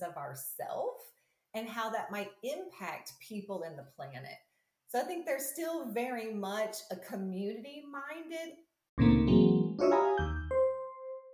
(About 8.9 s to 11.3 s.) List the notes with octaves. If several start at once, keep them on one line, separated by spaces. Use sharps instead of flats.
C#2 A2 C3 D#3 A#3
E3 F#3 G#3 A#3 C4
D4 F4 F#4 C#5 D#5 E5
G4 F5 G#5 A#5 B5 D#6
D#2 G6
C5